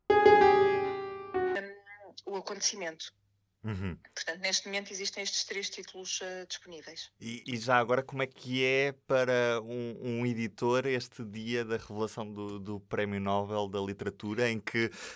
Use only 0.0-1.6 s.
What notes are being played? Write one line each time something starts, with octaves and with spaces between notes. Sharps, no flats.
G#4
G#4
G4
F#4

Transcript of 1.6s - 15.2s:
O Acontecimento Uhum. Portanto, neste momento existem estes três títulos uh, disponíveis. E, e, já agora, como é que é para um, um editor este dia da revelação do, do, Prémio Nobel da Literatura, em que